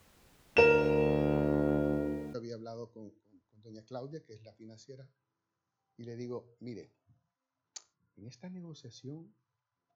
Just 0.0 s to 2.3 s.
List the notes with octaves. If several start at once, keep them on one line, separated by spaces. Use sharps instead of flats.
D2 A#4 E7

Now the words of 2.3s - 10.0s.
había hablado con, doña Claudia, que es la financiera, y le digo, mire, en esta negociación